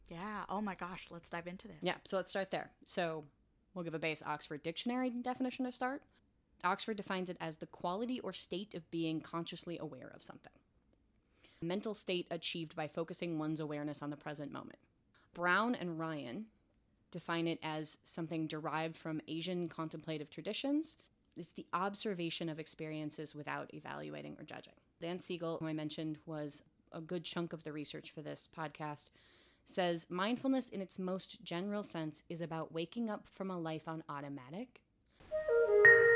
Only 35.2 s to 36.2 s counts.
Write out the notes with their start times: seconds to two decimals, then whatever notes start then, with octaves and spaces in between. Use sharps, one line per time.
35.32 D#5
35.49 A#4
35.67 G#4
35.85 A#4 A#6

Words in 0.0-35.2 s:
Yeah. Oh my gosh. Let's dive into this. Yeah. So let's start there. So We'll give a base Oxford Dictionary definition to start. Oxford defines it as the quality or state of being consciously aware of something. A mental state achieved by focusing one's awareness on the present moment. Brown and Ryan define it as something derived from Asian contemplative traditions. It's the observation of experiences without evaluating or judging. Dan Siegel, who I mentioned, was a good chunk of the research for this podcast, says mindfulness in its most general sense is about waking up from a life on automatic